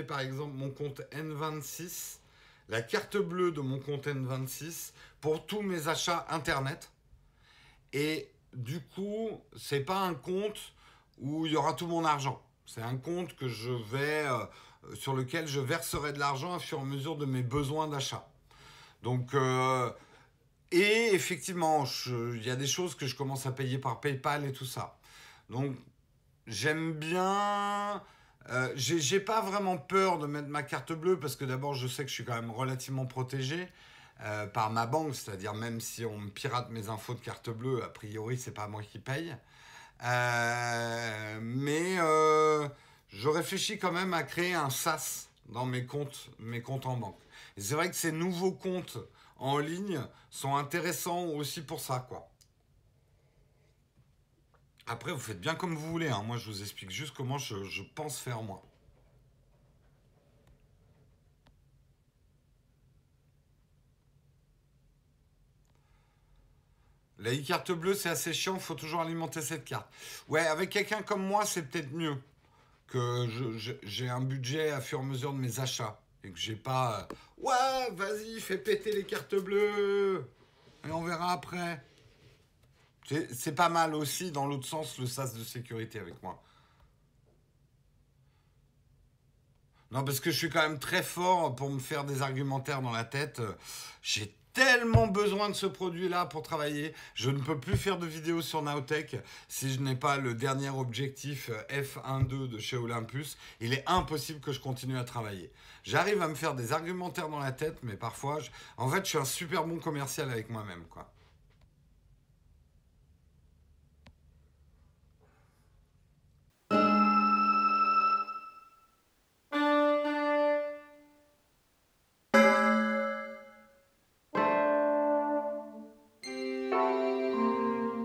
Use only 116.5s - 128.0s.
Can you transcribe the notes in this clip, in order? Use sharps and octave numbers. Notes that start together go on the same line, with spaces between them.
G#3 D4 G#4 E6
D4
D4
A3 C#5 E6 F#6 G#6 C7
A3 D4 C5
C4 G4 C7
F#4 A4 E5 B5
A#3 C6